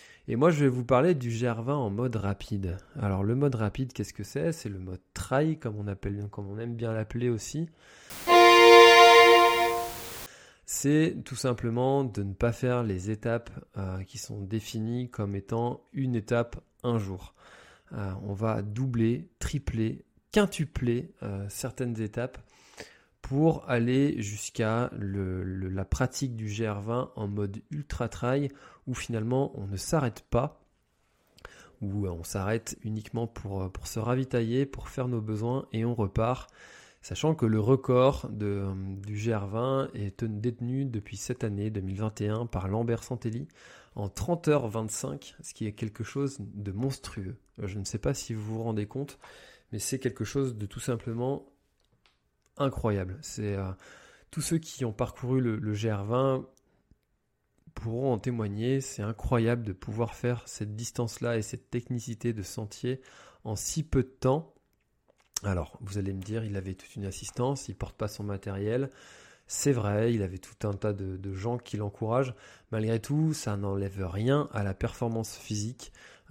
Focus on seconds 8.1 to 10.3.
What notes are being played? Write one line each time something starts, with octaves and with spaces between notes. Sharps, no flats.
F4 A#4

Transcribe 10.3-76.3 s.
C'est tout simplement de ne pas faire les étapes euh, qui sont définies comme étant une étape un jour. Euh, on va doubler, tripler, quintupler euh, certaines étapes pour aller jusqu'à la pratique du GR20 en mode ultra trail où finalement on ne s'arrête pas où on s'arrête uniquement pour, euh, pour se ravitailler, pour faire nos besoins et on repart. Sachant que le record euh, du GR20 est ten- détenu depuis cette année 2021 par Lambert Santelli en 30h25, ce qui est quelque chose de monstrueux. Euh, Je ne sais pas si vous vous rendez compte, mais c'est quelque chose de tout simplement incroyable. C'est tous ceux qui ont parcouru le, le GR20 pourront en témoigner. C'est incroyable de pouvoir faire cette distance-là et cette technicité de sentier en si peu de temps. Alors, vous allez me dire, il avait toute une assistance, il porte pas son matériel. C'est vrai, il avait tout un tas de, gens qui l'encouragent. Malgré tout, ça n'enlève rien à la performance physique euh,